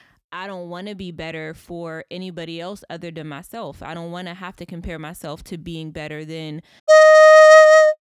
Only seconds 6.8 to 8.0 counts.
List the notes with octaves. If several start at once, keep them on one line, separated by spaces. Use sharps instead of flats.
D#5